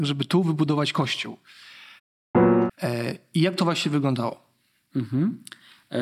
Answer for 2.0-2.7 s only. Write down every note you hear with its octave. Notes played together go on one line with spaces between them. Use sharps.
A#2 F#3 B3